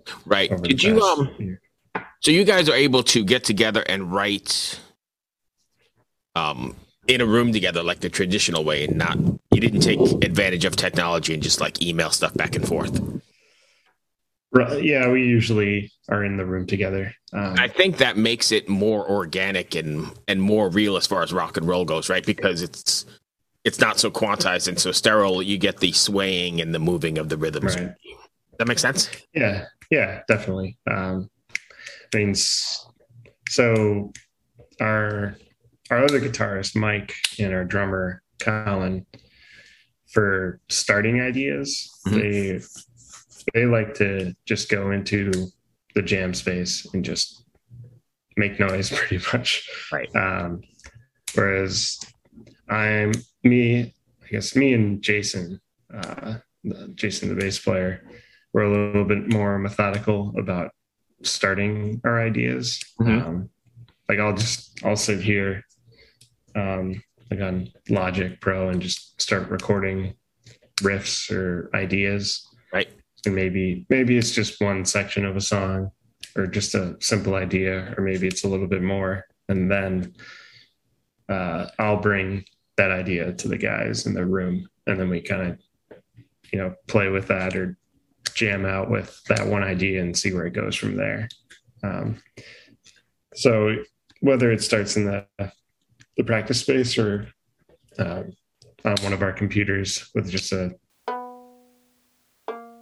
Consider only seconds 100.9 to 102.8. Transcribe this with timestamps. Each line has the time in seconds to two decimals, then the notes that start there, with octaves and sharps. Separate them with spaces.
101.08 B3
102.48 A#3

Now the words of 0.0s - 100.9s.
Right. Did you um? Year. So you guys are able to get together and write um in a room together like the traditional way and not you didn't take advantage of technology and just like email stuff back and forth. Yeah, we usually are in the room together. Um, I think that makes it more organic and and more real as far as rock and roll goes, right? Because it's it's not so quantized and so sterile. You get the swaying and the moving of the rhythms. Right. That makes sense. Yeah, yeah, definitely. Um, mean, so our our other guitarist Mike and our drummer Colin for starting ideas mm-hmm. they they like to just go into the jam space and just make noise pretty much right um, whereas i'm me, I guess me and Jason, uh, Jason, the bass player, we're a little bit more methodical about starting our ideas. Mm-hmm. Um, like I'll just I'll sit here, um, like on Logic Pro, and just start recording riffs or ideas. Right. And maybe maybe it's just one section of a song, or just a simple idea, or maybe it's a little bit more, and then uh, I'll bring that idea to the guys in the room and then we kind of you know play with that or jam out with that one idea and see where it goes from there. Um, so whether it starts in the the practice space or uh, on one of our computers with just a